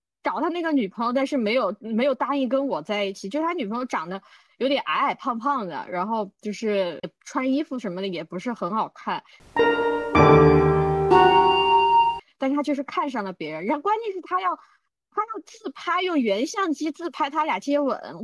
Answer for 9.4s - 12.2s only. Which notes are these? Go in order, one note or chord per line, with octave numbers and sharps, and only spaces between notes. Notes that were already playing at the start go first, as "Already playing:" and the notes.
D4 A#4 A#5
D#2 D3 G4 D6
F#4 A#5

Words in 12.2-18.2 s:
但是他就是看上了别人。然后关键是他要他要自拍，用原相机自拍他俩接吻，